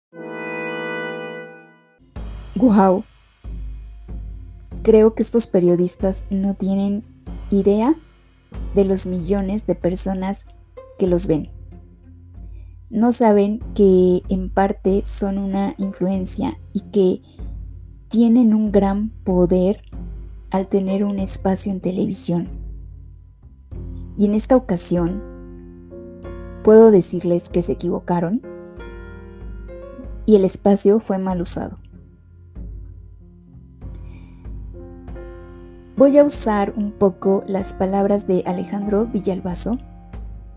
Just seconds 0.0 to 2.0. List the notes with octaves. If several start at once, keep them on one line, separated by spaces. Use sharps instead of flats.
E3 A3 A#3 D#4 G4 B4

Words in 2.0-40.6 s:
wow, creo que estos periodistas no tienen idea de los millones de personas que los ven. No saben que en parte son una influencia y que tienen un gran poder al tener un espacio en televisión. Y en esta ocasión, puedo decirles que se equivocaron y el espacio fue mal usado. Voy a usar un poco las palabras de Alejandro Villalbazo